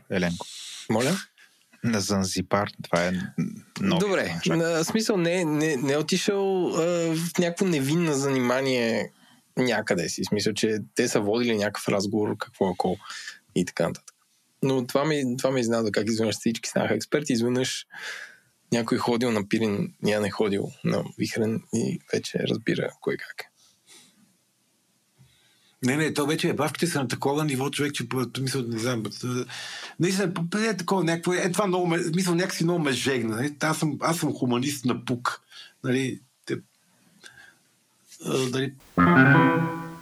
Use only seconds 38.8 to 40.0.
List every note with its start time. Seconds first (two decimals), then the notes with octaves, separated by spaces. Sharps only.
38.98 F2
39.07 F3
39.16 C3
39.25 C#3
39.34 E3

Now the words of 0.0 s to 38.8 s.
Еленко. Моля? На Занзибар. Това е много. Добре. На, смисъл не, не, не е отишъл а, в някакво невинно занимание някъде си. Смисъл, че те са водили някакъв разговор, какво ако и така нататък. Но това ми, това ми изненада как изведнъж всички станаха експерти, изведнъж някой ходил на Пирин, ня не ходил на Вихрен и вече разбира кой как е. Не, не, то вече е бавките са на такова ниво, човек, че мисля, не знам, наистина, е такова някакво, е това много, мисля, някакси много ме жегна. Нали? Аз, съм, аз съм хуманист на пук. Нали? Нали,